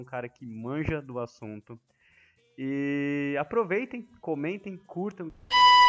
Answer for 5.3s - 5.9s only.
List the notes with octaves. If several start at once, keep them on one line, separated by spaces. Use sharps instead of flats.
B5